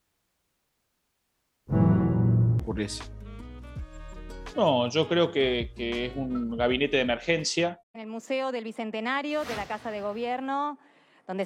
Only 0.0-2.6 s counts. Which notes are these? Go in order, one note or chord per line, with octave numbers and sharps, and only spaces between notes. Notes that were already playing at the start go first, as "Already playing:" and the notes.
F1 A2 E3 F#3
A#1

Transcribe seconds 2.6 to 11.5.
ocurriese? No, yo creo que, que, es un gabinete de emergencia. En el Museo del Bicentenario de la Casa de Gobierno donde